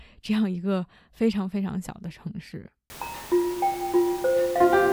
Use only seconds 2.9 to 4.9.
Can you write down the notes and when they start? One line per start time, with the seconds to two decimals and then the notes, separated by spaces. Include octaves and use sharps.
3.01 A#5
3.32 F4
3.62 G5
3.94 F4
4.24 C5
4.56 F4 F5
4.73 G4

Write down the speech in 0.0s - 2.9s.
这样一个非常非常小的城市，